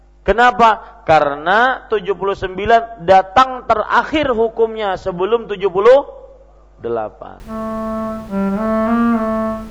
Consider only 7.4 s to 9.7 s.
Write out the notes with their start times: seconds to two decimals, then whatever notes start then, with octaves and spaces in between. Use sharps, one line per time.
7.44 A3
8.30 G3
8.50 G3
8.58 A3
8.87 A#3
9.15 A3